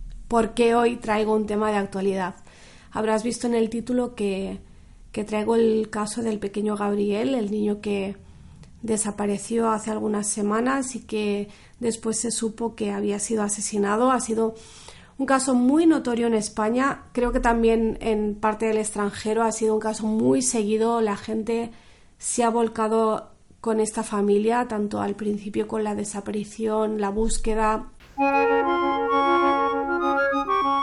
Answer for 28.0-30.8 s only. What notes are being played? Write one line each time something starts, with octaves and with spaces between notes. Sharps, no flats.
C#4 G#5
A#4 G#5
C#4
F4 C6
C#4
A#4
C#4 C#6
F4
C#4
A#4
C#4
F4 F6
C#4 D#6
C#5 F6
C#4 D#6
G4 C#6
C#4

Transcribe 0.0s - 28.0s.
¿por qué hoy traigo un tema de actualidad? Habrás visto en el título que, que traigo el caso del pequeño Gabriel, el niño que desapareció hace algunas semanas y que después se supo que había sido asesinado. Ha sido un caso muy notorio en España, creo que también en parte del extranjero ha sido un caso muy seguido. La gente se ha volcado con esta familia, tanto al principio con la desaparición, la búsqueda,